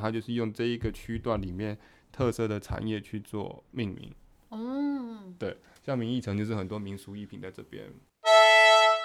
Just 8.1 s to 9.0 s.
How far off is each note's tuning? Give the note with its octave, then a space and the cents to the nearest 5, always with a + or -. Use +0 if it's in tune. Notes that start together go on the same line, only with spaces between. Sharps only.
A4 -10 E5 +0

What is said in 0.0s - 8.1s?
它就是用这一个区段里面特色的产业去做命名。嗯，对，像民艺城就是很多民俗艺品在这边，